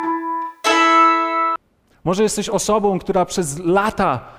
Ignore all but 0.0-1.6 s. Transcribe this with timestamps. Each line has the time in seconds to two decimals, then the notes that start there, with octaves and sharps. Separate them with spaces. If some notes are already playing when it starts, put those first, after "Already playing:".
Already playing: E4 A5
0.64 E4 A4 E5